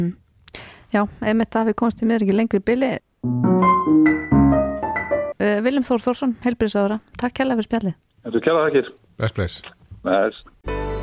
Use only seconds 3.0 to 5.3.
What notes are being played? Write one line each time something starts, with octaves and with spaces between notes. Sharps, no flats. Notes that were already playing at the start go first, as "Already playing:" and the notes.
B2
F#3
C6
D#3
B6
C#2
D#5
A5
B6
D5